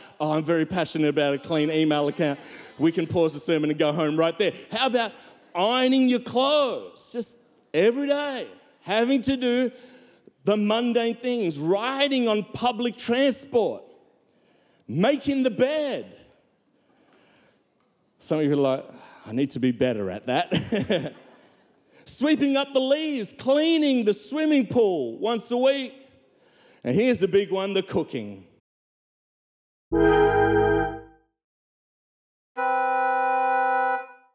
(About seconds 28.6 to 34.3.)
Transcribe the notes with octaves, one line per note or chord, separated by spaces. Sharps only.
G#1 E4 G#4 A#4 G5 G6
C4 B4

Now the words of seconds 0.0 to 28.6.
Oh, I'm very passionate about a clean email account. We can pause the sermon and go home right there. How about ironing your clothes just every day? Having to do the mundane things, riding on public transport, making the bed. Some of you are like, I need to be better at that. Sweeping up the leaves, cleaning the swimming pool once a week. And here's the big one the cooking.